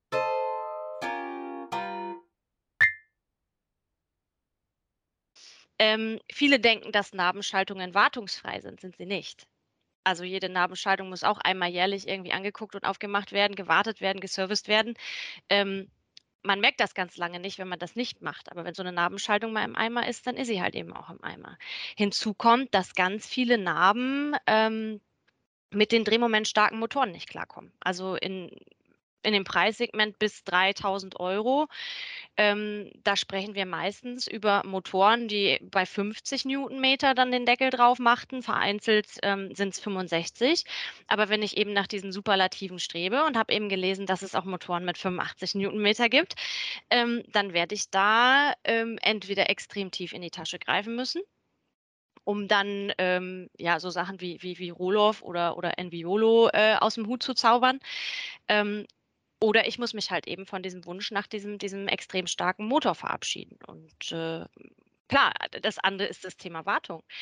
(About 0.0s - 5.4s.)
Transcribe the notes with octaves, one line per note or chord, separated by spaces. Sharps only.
A4 C5 D#5
C#4 F4 G4 A#4
G3 F4 B4 A#5
A6 A#6 C7